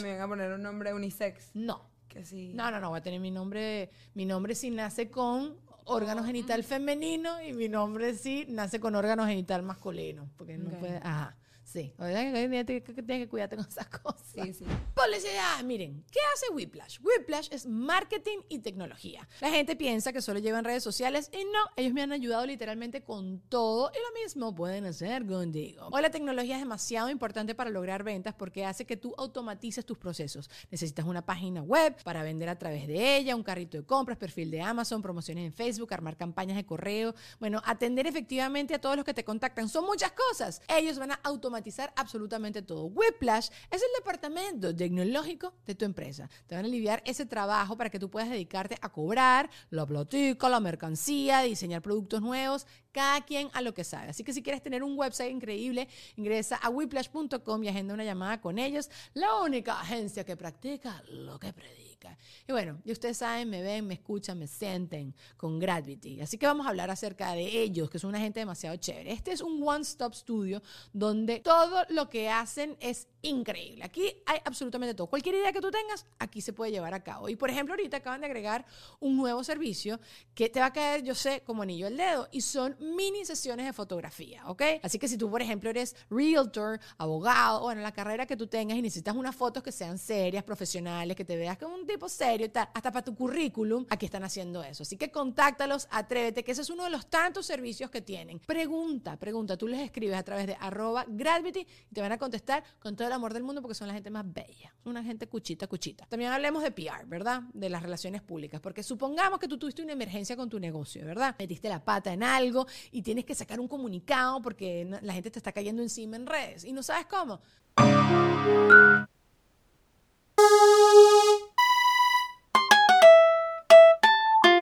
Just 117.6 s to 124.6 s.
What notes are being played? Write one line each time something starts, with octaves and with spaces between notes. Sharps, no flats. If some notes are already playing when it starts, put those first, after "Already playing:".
G#2 C#3 D5 D6
F4
G#4
F6 F#6
G#4
B5
C6
G#5
F#5
E5
E5
A5
F4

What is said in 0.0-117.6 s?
también a poner un nombre unisex. No. Que sí. No, no, no, voy a tener mi nombre, mi nombre sí nace con órgano genital femenino y mi nombre sí nace con órgano genital masculino, porque no puede, ajá, sí, o sea, tienes que, que tienes que cuidarte con esas cosas. Sí, sí. Publicidad, miren, ¿qué hace Whiplash? Whiplash es marketing y tecnología. La gente piensa que solo llevan redes sociales y no, ellos me han ayudado literalmente con todo y lo mismo pueden hacer contigo. Hoy la tecnología es demasiado importante para lograr ventas porque hace que tú automatices tus procesos. Necesitas una página web para vender a través de ella, un carrito de compras, perfil de Amazon, promociones en Facebook, armar campañas de correo, bueno, atender efectivamente a todos los que te contactan. Son muchas cosas. Ellos van a automatizar absolutamente todo. Whiplash es el departamento tecnológico de tu empresa. Te van a aliviar ese trabajo para que tú puedas dedicarte a cobrar la platica, la mercancía, diseñar productos nuevos, cada quien a lo que sabe. Así que si quieres tener un website increíble, ingresa a whiplash.com y agenda una llamada con ellos, la única agencia que practica lo que predica. Y bueno, y ustedes saben, me ven, me escuchan, me sienten con Gravity. Así que vamos a hablar acerca de ellos, que son una gente demasiado chévere. Este es un one-stop studio donde todo lo que hacen es increíble. Aquí hay absolutamente todo. Cualquier idea que tú tengas, aquí se puede llevar a cabo. Y por ejemplo, ahorita acaban de agregar un nuevo servicio que te va a caer, yo sé, como anillo al dedo. Y son mini sesiones de fotografía, ¿ok? Así que si tú, por ejemplo, eres realtor, abogado, o en la carrera que tú tengas y necesitas unas fotos que sean serias, profesionales, que te veas como un tipo serio y tal, hasta para tu currículum, aquí están haciendo eso. Así que contáctalos, atrévete, que ese es uno de los tantos servicios que tienen. Pregunta, pregunta, tú les escribes a través de arroba y te van a contestar con todo el amor del mundo porque son la gente más bella, una gente cuchita, cuchita. También hablemos de PR, ¿verdad? De las relaciones públicas, porque supongamos que tú tuviste una emergencia con tu negocio, ¿verdad? Metiste la pata en algo y tienes que sacar un comunicado porque la gente te está cayendo encima en redes y no sabes cómo.